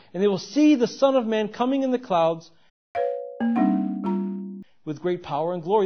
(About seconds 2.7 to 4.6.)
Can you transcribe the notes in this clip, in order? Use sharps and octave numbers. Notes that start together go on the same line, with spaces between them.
B4 C#5 F5
A#3
G3 C4 D4 D#4 F#5
G3 F4 A#5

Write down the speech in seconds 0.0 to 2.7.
And they will see the Son of Man coming in the clouds